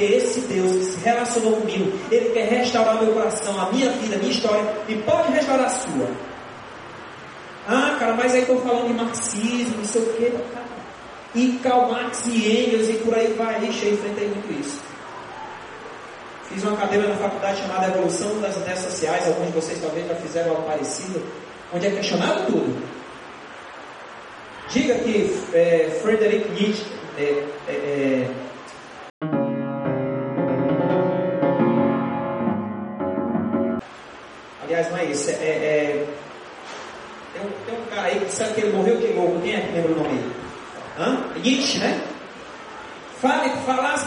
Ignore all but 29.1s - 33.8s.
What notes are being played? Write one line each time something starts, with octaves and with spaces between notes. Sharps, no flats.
D#3
A#2 C#3
C3 D#3
C#3 F3
C3
C#3
D#3
F3
D#3 F#3
C#3 F3
A#2 C#3
F#2
A#2
G#2
F#2
F#2 A#2
A#2
G#2
F#2 A#2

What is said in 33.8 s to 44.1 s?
aliás, não é isso, é, é, tem, um, tem um cara aí que sabe que ele morreu de louco, quem é que lembra o nome dele? Hã? Nietzsche, né? Fale, falasse